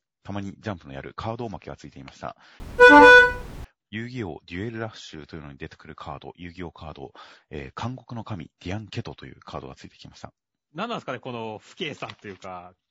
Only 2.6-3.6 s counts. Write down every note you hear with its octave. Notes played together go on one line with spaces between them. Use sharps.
B4
D4
B4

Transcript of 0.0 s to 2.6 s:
たまにジャンプのやるカードおまけがついていました。